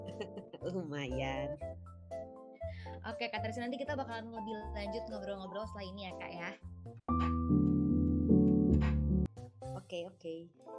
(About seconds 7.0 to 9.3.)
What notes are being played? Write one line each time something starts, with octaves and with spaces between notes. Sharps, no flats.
E2 D6
D3 F#3 A3
E2
D3 F#3 A3
D2
F#3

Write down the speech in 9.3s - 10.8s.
Oke, oke.